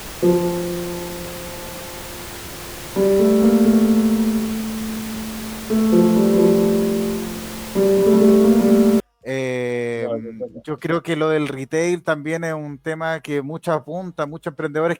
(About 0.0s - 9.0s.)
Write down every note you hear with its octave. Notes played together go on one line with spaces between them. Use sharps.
F3
G3
A3
A#3
A3
A3
F3
G3
G3
F3
G3
G3
A3
G3
A3
A#3
G3
A3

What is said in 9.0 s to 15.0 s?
Eh, yo creo que lo del retail también es un tema que muchos apuntan, muchos emprendedores